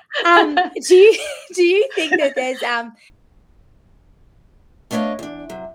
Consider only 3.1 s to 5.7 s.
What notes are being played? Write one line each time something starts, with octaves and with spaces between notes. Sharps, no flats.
A3 B3 D4 C#5 D#5 F5
E2 D4
C3 F#3